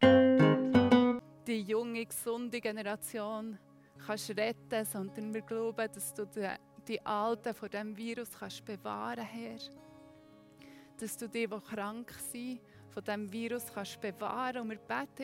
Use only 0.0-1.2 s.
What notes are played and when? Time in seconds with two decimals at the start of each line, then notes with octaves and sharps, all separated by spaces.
0.03 G2 C4
0.39 D#3 G#3
0.74 G2 B3
0.92 B3